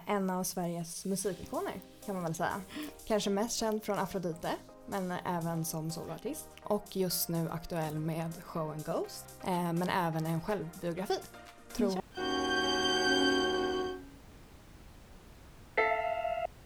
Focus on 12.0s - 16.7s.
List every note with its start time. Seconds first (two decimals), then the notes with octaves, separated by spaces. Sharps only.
12.18 D#2 C#4 F#4 G6
15.78 A4 E5 F5